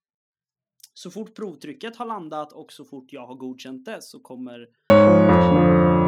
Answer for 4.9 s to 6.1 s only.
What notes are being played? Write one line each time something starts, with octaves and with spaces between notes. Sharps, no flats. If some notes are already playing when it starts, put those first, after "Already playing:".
Already playing: G#2 C#5
F3
F2
D3 F3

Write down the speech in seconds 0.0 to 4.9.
så fort provtrycket har landat och så fort jag har godkänt det så kommer